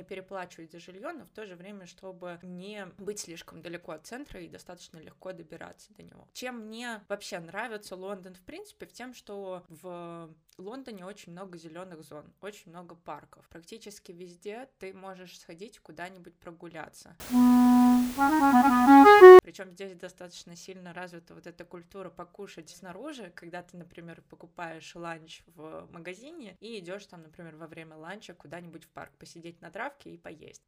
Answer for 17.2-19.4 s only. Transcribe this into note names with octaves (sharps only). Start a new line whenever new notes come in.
B3
C#4
D#4
C#4
B3
C#4
B3
C#4
G#4
F#4